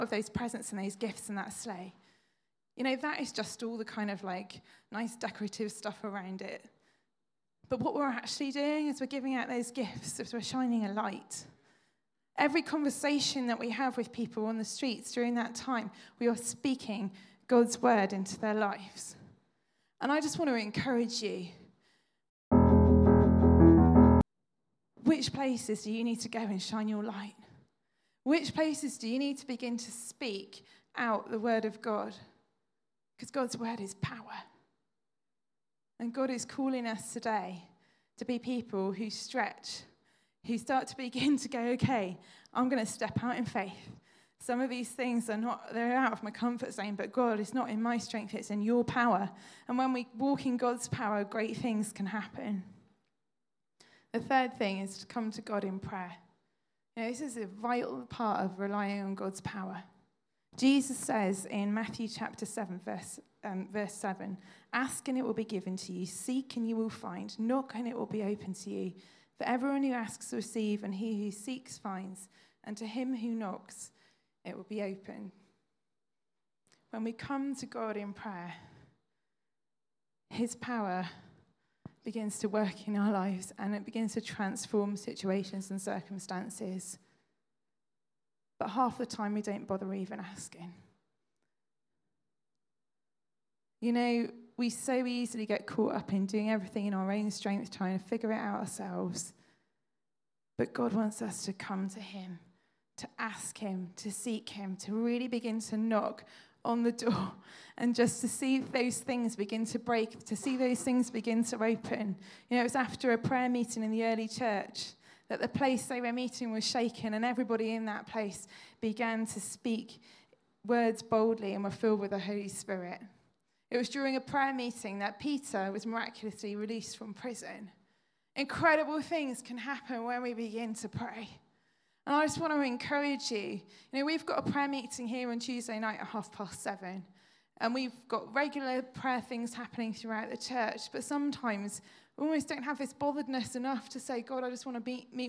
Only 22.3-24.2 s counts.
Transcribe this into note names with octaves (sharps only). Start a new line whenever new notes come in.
E1
E1
E1
E1
E1
E1
E3
E2
E1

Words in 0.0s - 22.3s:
with those presents and those gifts and that sleigh, you know, that is just all the kind of like nice decorative stuff around it. But what we're actually doing is we're giving out those gifts, is we're shining a light. Every conversation that we have with people on the streets during that time, we are speaking God's word into their lives. And I just want to encourage you